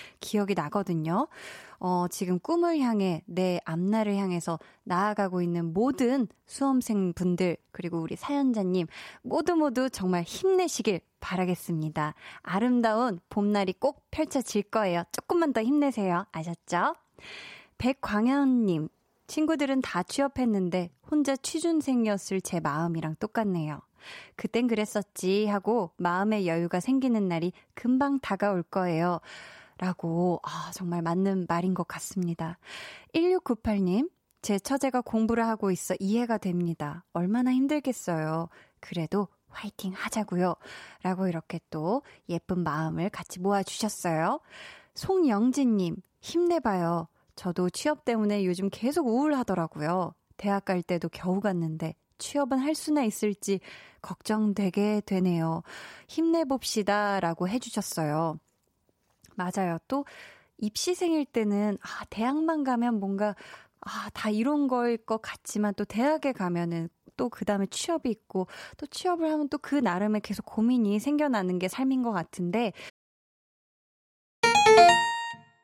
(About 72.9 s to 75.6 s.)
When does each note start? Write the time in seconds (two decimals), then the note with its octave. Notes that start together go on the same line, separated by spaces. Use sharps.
74.44 A#4
74.55 G#5
74.66 A4
74.77 F4
74.89 A#5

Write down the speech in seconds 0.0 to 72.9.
기억이 나거든요. 어, 지금 꿈을 향해 내 앞날을 향해서 나아가고 있는 모든 수험생 분들, 그리고 우리 사연자님, 모두 모두 정말 힘내시길 바라겠습니다. 아름다운 봄날이 꼭 펼쳐질 거예요. 조금만 더 힘내세요. 아셨죠? 백광현님, 친구들은 다 취업했는데 혼자 취준생이었을 제 마음이랑 똑같네요. 그땐 그랬었지 하고 마음의 여유가 생기는 날이 금방 다가올 거예요. 라고, 아, 정말 맞는 말인 것 같습니다. 1698님, 제 처제가 공부를 하고 있어 이해가 됩니다. 얼마나 힘들겠어요. 그래도 화이팅 하자고요. 라고 이렇게 또 예쁜 마음을 같이 모아주셨어요. 송영진님, 힘내봐요. 저도 취업 때문에 요즘 계속 우울하더라고요. 대학 갈 때도 겨우 갔는데 취업은 할 수나 있을지 걱정되게 되네요. 힘내봅시다. 라고 해주셨어요. 맞아요. 또 입시생일 때는, 아, 대학만 가면 뭔가, 아, 다 이런 거일 것 같지만 또 대학에 가면은 또 그 다음에 취업이 있고 또 취업을 하면 또 그 나름의 계속 고민이 생겨나는 게 삶인 것 같은데